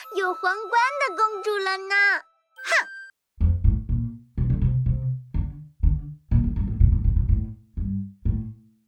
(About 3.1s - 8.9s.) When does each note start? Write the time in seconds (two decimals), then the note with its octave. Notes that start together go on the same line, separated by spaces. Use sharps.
3.41 F2
3.64 A2
3.89 A#2
4.38 C3
4.50 D3
4.61 C3
4.86 C3
5.34 D3
5.83 D3
6.31 A#2
6.44 A2
6.56 G2
6.67 A2
6.80 A#2
6.92 A2
7.04 A#2
7.16 A#2
7.29 A2
7.77 G2
8.25 A2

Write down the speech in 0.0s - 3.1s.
有皇冠的公主了呢。哼，